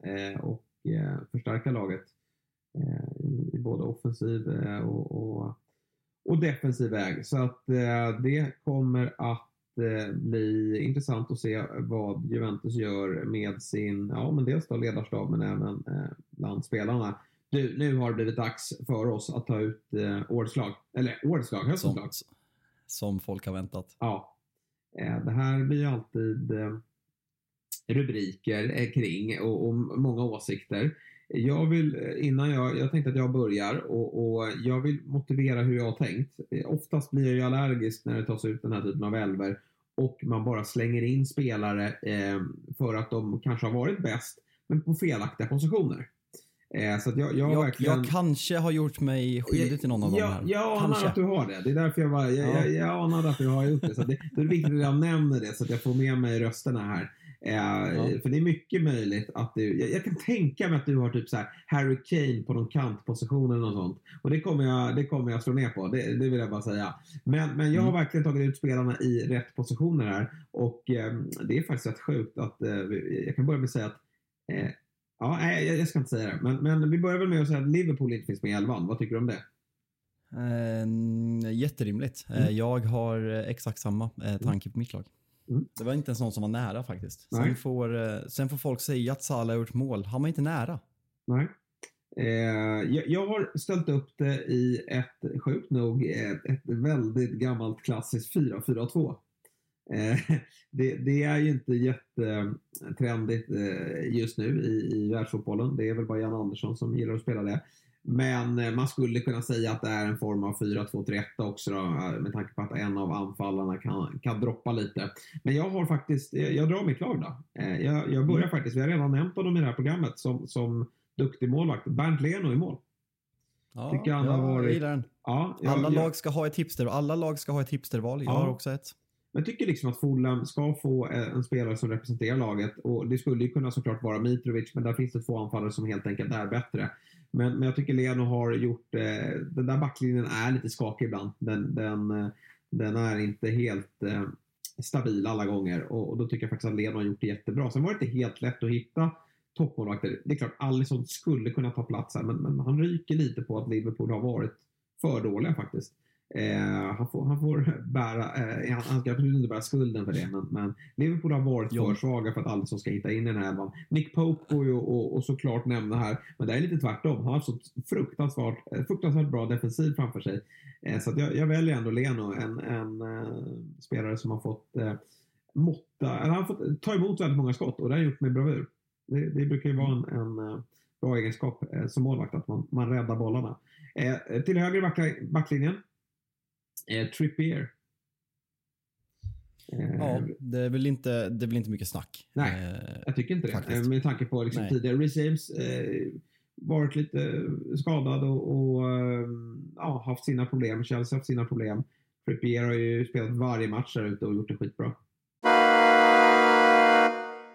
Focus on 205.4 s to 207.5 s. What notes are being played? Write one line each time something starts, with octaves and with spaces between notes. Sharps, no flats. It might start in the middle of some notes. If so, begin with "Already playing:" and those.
A#3 D#4 F#4 B4 F5 B5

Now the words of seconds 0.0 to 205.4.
eh, och förstärka laget i, både offensiv och, och, och defensiv väg. Så att det kommer att bli intressant att se vad Juventus gör med sin, ja men dels då ledarstab men även eh, bland spelarna. Du, nu har det blivit dags för oss att ta ut eh, årets lag. Eller årets lag, höstens Som, lag. som folk har väntat. Ja. Eh, Det här blir ju alltid eh, rubriker eh, kring och, och många åsikter. Jag vill, eh, innan jag, jag tänkte att jag börjar och, och jag vill motivera hur jag har tänkt. Eh, Oftast blir jag ju allergisk när det tas ut den här typen av elver och man bara slänger in spelare eh, för att de kanske har varit bäst men på felaktiga positioner. Eh, så jag, jag, Jag, verkligen... jag kanske har gjort mig skyldig till någon av dem Ja, här. jag anar kanske. att du har det. Det är därför jag bara, jag, Ja. jag, jag anar att du har gjort det. Så det, det är viktigt att jag nämner det så att jag får med mig rösterna här. Eh, För det är mycket möjligt att du, jag, jag kan tänka mig att du har typ så här Harry Kane på någon kantposition eller något sånt. Och det kommer jag, det kommer jag slå ner på, det, det vill jag bara säga. Men, men jag har Mm. verkligen tagit ut spelarna i rätt positioner här. Och eh, det är faktiskt rätt sjukt att, eh, jag kan börja med att säga att eh, Ja, nej, jag, jag ska inte säga det. Men, men vi börjar väl med att säga att Liverpool inte finns med i elvan. Vad tycker du om det? Eh, jätterimligt. Eh, jag har eh, exakt samma eh, tanke på mitt lag. Mm. Det var inte ens någon som var nära faktiskt. Nej. Sen får, eh, sen får folk säga att Salah har gjort mål. Han var inte nära. Nej. Eh, jag, jag har ställt upp det i ett, sjukt nog, ett, ett väldigt gammalt klassiskt 4-4-2. Eh, det, det är ju inte jättetrendigt eh, just nu i, i världsfotbollen. Det är väl bara Jan Andersson som gillar att spela det. Men eh, man skulle kunna säga att det är en form av 4-2-3-1 också då, eh, med tanke på att en av anfallarna kan, kan droppa lite. Men jag har faktiskt, jag, jag drar mitt lag då. Eh, jag, jag börjar faktiskt, vi har redan nämnt honom i det här programmet som, som duktig målvakt. Bernt Leno i mål. Ja, Tycker han jag, har varit- gillar den. Ja, jag, Alla jag, lag ska ha ett hipster alla lag ska ha ett hipsterval. Jag Ja. har också ett. Jag tycker liksom att Fulham ska få eh, en spelare som representerar laget. Och det skulle ju kunna såklart vara Mitrovic, men där finns det två anfallare som helt enkelt är bättre. Men, men jag tycker Leno har gjort... Eh, den där backlinjen är lite skakig ibland. Den, den, eh, den är inte helt eh, stabil alla gånger. Och, och då tycker jag faktiskt att Leno har gjort det jättebra. Sen var det inte helt lätt att hitta toppmålvakter. Det är klart, Alisson skulle kunna ta plats här, men, men han ryker lite på att Liverpool har varit för dåliga faktiskt. Eh, han, får, han får bära, eh, han, han ska absolut inte bära skulden för det, men, men Liverpool har varit Jo. för svaga för att Alisson ska hitta in i den här elvan. Nick Pope går ju och, och såklart nämna här, men det är lite tvärtom. Han har så fruktansvärt, eh, fruktansvärt bra defensiv framför sig. Eh, så att jag, jag väljer ändå Leno, en, en eh, spelare som har fått eh, måtta, eller han har fått ta emot väldigt många skott och det har han gjort med bravur. Det, det brukar ju vara en, en bra egenskap som målvakt, att man, man räddar bollarna. Till höger i backli- backlinjen, eh, Trippier. Eh, Ja, det är väl inte, det är väl inte mycket snack. Nej. Eh, Jag tycker inte det. Faktiskt. Eh, Med tanke på liksom Nej. tidigare. Reece James eh, varit lite skadad och, och eh, ja, haft sina problem. Chelsea har haft sina problem. Trippier har ju spelat varje match där ute och gjort det skitbra.